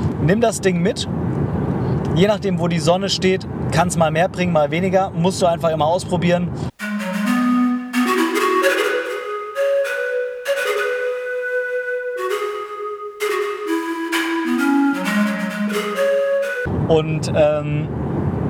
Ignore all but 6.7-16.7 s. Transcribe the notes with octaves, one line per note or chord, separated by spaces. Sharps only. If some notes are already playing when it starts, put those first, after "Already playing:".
G#3
F#3
G#3
B3
B3
F#4
E4
G#4
F#4
C#5
B4
G#4
B4
B4
G#4
C#5
B4
C#5
B4
G#4
B4
F#4
G#4
G#4
F#4
G#4
E4
E4
B3
C#4
F#3
G#3
F#3
F#3
G#3
B4
G#4
C#5
B4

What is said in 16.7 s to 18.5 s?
Und ähm,